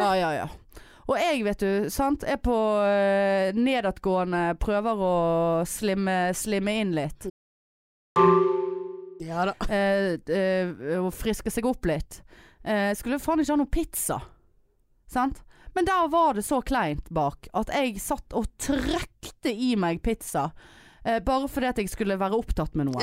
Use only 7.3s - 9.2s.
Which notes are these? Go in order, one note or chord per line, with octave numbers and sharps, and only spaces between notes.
F3 F#4 G4 A5 C6 D6